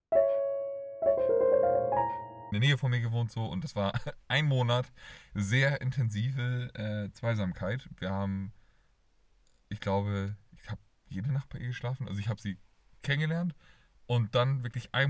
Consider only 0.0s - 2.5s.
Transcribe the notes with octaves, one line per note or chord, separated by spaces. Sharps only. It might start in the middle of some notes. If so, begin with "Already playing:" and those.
E5
C#5
E5
C#5
C5
A#4
C5
C#5
F5
C#5
G#5
A#5